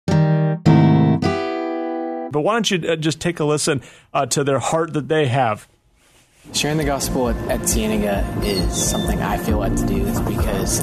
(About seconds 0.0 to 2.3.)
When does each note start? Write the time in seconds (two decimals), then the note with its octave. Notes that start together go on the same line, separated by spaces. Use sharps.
0.08 D#3 G3
0.65 G#2 C3 D#3 A3 E4
1.22 B3 E4 G4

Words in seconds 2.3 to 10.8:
But why don't you uh, just take a listen uh, to their heart that they have? Sharing the gospel at, at Cienega is something I feel led to do is because